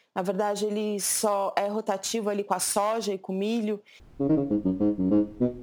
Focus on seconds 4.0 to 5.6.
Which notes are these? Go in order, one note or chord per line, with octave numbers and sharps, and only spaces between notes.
C#3
D#3
C#3
G#2
F#2
G#2
F#2
G#2
B2